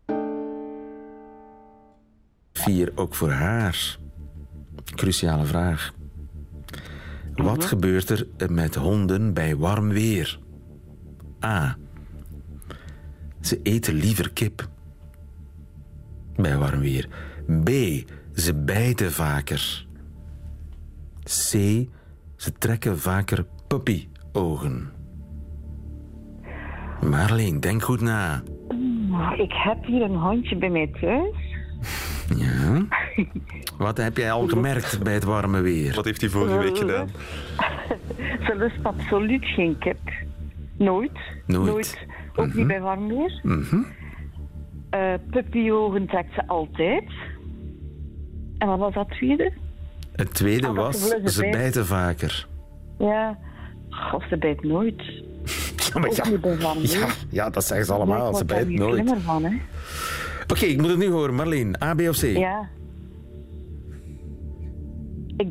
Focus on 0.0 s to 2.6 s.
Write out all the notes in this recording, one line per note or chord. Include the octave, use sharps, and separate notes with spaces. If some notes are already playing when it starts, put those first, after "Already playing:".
A3 D4 D#5 G5